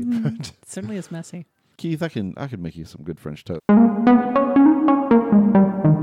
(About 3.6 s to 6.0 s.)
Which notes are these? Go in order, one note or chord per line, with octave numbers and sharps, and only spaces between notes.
G#3
A#3
B3
C#4
C#4
D#4
C#4
A#3
G#3
G3
D#3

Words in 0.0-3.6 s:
Mm, it certainly is messy. Keith, I can I can make you some good French toast.